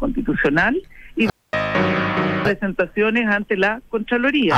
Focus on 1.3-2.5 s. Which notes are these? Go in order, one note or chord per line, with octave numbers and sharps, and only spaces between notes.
G#1 D#5
G2 D#3 F#3 C#5
G#1
G2 D#3 F#3